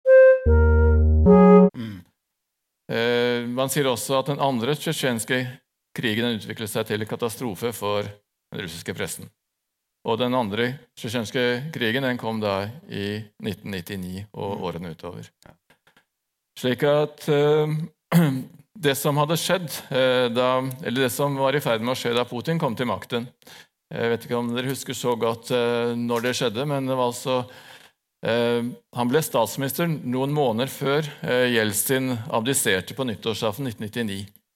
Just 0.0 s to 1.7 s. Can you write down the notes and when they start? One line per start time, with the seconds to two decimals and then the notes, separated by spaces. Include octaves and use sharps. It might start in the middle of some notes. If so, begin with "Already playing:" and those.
0.06 C5
0.46 D#2 A#4
1.26 F#3 G#4